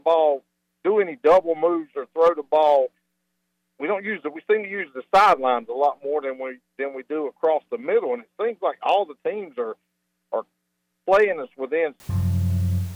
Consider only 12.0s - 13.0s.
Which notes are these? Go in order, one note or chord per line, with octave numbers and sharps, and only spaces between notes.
F#2 C3 F3